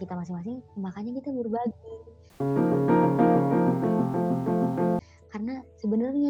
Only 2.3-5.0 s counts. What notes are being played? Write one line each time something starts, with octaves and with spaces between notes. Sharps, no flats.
C#3
F3 A#3 D#4 A#4
C#3
F3 A#3 D#4 A#4
C#3
F3 A#3 D#4 A#4
C#3
F3 A#3 D#4 A#4
C3
F3 A3
C3
F3 A3
C3
F3 A3
C3
F3 A3